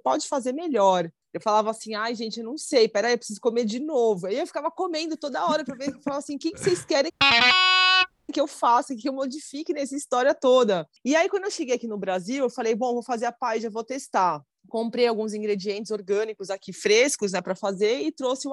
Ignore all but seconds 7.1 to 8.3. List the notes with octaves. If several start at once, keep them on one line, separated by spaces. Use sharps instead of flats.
C#4
A#3
B3
F#4